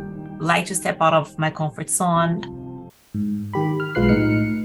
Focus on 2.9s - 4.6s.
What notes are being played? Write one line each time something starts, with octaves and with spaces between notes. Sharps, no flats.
G#2
D#3 G4 B5
F6
B1 G#3 F4 B4 F#6 C7
A2 D#4 F6 C#7